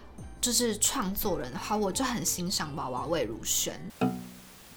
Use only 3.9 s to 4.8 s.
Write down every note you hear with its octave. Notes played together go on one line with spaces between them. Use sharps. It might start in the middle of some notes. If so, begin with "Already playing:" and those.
B1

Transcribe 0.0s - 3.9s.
就是创作人的话，我就很欣赏娃娃魏如萱。